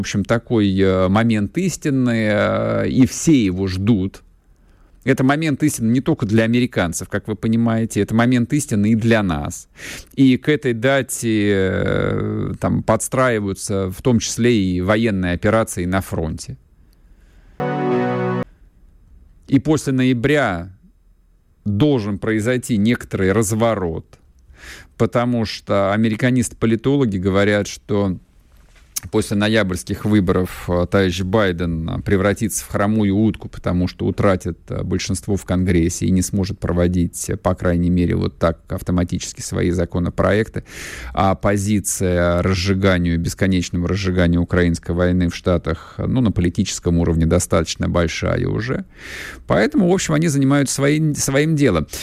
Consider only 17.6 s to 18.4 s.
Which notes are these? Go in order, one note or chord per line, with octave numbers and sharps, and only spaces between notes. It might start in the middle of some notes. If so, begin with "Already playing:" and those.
Already playing: D3 F#3 B3 F#4
B2 F#3 B3 F#4